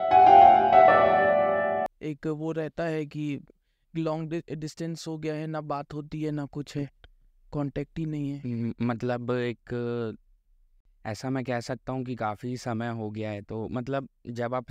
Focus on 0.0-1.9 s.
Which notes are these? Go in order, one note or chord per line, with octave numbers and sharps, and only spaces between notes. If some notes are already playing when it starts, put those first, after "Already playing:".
Already playing: E5 F#5
F#5 G#5
F5 G5
F#5 G#5
E5 F#5
D5 E5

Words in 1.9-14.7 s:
एक वो रहता है कि लॉन्ग डिस्टेंस हो गया है ना बात होती है ना कुछ है कांटेक्ट ही नहीं है मतलब एक ऐसा मैं कह सकता हूँ कि काफ़ी समय हो गया है तो मतलब जब आप